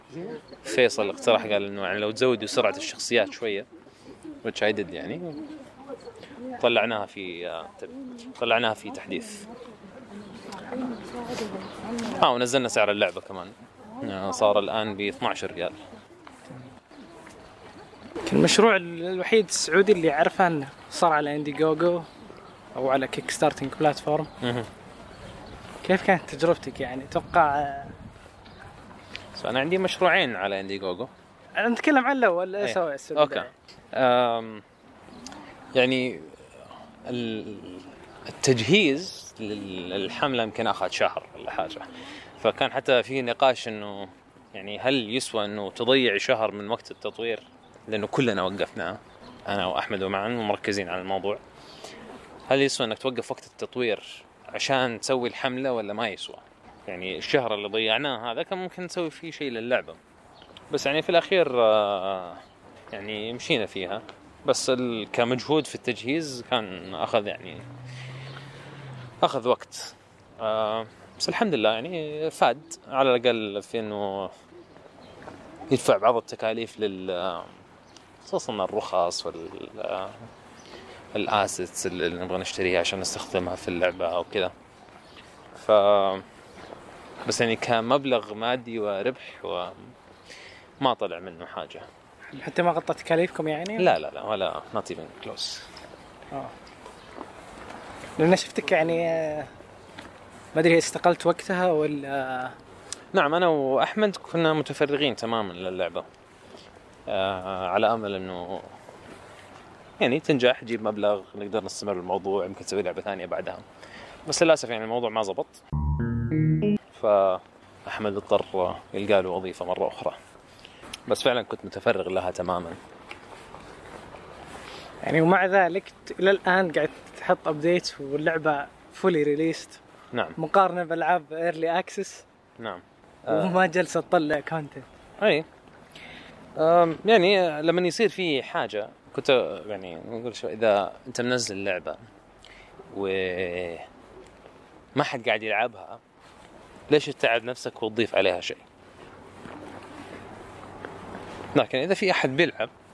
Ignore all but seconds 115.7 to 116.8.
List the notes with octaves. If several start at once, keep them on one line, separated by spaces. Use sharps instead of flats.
D2
A#2
D#3
G#3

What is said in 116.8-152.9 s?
فأحمد اضطر يلقى له وظيفة مرة أخرى. بس فعلا كنت متفرغ لها تماما. يعني ومع ذلك إلى الآن قاعد تحط update واللعبة fully released نعم. مقارنة بألعاب early access نعم. آه. وما جالسه تطلع content أي. يعني لما يصير في حاجة كنت يعني نقول شو إذا أنت منزل لعبه و ما حد قاعد يلعبها ليش تتعب نفسك وتضيف عليها شيء؟ لكن إذا في أحد بيلعب